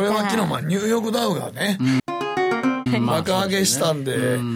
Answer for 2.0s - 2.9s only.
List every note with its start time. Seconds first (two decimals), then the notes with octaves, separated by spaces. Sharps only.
2.08 F4
2.21 G#4
2.37 F#4
2.51 A#3
2.63 C4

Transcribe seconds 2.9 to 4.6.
爆上げしたんで、